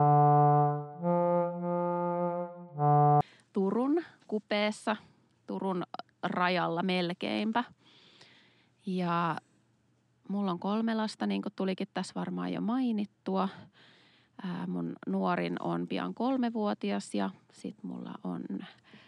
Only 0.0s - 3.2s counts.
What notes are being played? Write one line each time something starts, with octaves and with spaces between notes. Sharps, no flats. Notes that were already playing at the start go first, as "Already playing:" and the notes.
Already playing: D3
F3
F3
D3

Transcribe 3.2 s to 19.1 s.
Turun kupeessa, Turun rajalla melkeinpä. Ja Mulla on kolme lasta, niin kuin tulikin tässä varmaan jo mainittua. Ää, mun nuorin on pian kolmevuotias ja sitten mulla on